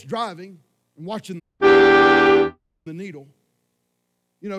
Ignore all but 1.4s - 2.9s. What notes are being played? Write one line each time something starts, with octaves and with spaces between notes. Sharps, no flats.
E2 D4 G4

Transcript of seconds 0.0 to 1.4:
driving and watching